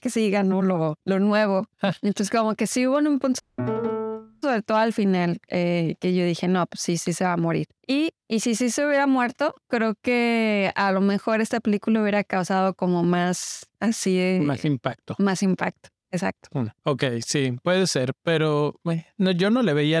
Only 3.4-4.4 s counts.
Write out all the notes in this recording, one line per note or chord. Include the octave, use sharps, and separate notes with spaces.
B2
A3
A#3
A3